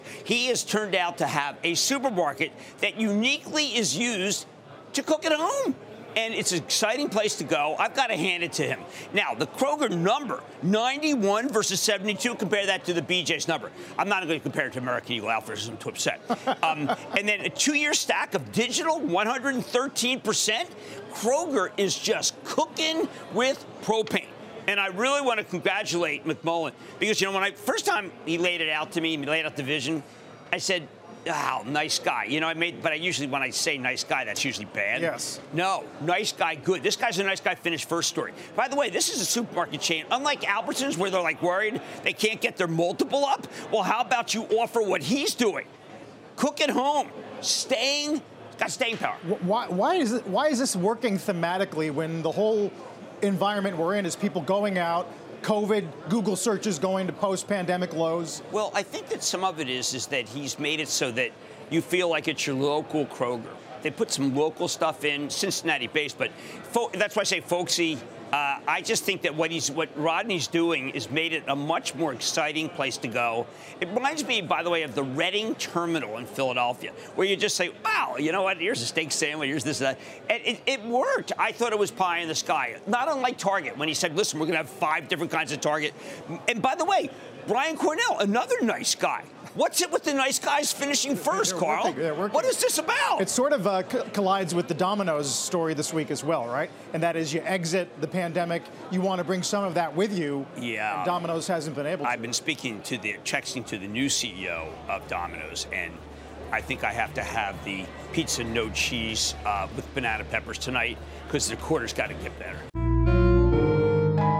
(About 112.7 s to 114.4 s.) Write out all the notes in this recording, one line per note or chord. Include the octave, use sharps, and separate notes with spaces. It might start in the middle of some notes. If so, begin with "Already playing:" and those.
A#1 E4
F#3 F4
D4
G#2 D3 D#3 A#4
D#3
G#3 G#5 B5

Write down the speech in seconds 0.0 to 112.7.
He has turned out to have a supermarket that uniquely is used to cook at home and it's an exciting place to go. I've got to hand it to him. Now, the Kroger number, 91 versus 72, compare that to the BJ's number. I'm not going to compare it to American Eagle Outfitters. I'm too upset. Um, and then a two-year stack of digital, 113%. Kroger is just cooking with propane. And I really want to congratulate McMullen because, you know, when I first time he laid it out to me, he laid out the vision, I said, oh, nice guy. You know, I made, but I usually, when I say nice guy, that's usually bad. Yes. No, nice guy, good. This guy's a nice guy, finished first story. By the way, this is a supermarket chain. Unlike Albertsons, where they're like worried they can't get their multiple up, well, how about you offer what he's doing? Cook at home, staying, got staying power. Why, why, is it, why is this working thematically when the whole environment we're in is people going out, COVID, Google searches going to post-pandemic lows? Well, I think that some of it is is that he's made it so that you feel like it's your local Kroger. They put some local stuff in, Cincinnati-based, but fo- that's why I say folksy uh, I just think that what he's what Rodney's doing is made it a much more exciting place to go. It reminds me, by the way, of the Reading Terminal in Philadelphia, where you just say, "Wow, you know what? Here's a steak sandwich. Here's this that." And it, it worked. I thought it was pie in the sky. Not unlike Target when he said, "Listen, we're going to have five different kinds of Target." And by the way, Brian Cornell, another nice guy. What's it with the nice guys finishing 1st Carl? Working, what is this about? It sort of uh, collides with the Domino's story this week as well, right? And that is you exit the pandemic, you want to bring some of that with you. Yeah. Domino's hasn't been able to. I've been speaking to the, texting to the new CEO of Domino's, and I think I have to have the pizza no cheese uh, with banana peppers tonight because the quarter's got to get better.